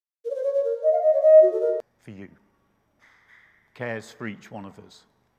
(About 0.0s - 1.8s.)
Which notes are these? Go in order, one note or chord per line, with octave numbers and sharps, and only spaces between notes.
A#4
C#5
C5
C#5
C#5
A#4
D#5
F5
D#5
C#5
D#5
F#4
A4
A#4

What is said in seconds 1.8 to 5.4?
for you, cares for each one of us.